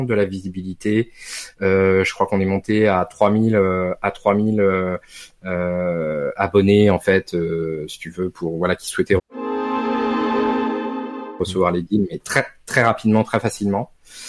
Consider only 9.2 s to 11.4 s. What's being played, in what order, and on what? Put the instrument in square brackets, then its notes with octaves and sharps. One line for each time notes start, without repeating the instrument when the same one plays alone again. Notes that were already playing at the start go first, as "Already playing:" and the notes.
[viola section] A#3 C4 D#4 G#4 C5 A5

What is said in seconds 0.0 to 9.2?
de la visibilité. Euh, je crois qu'on est monté à 3000 à 3000 euh, abonnés en fait, euh, si tu veux, pour voilà qui souhaitaient mhm.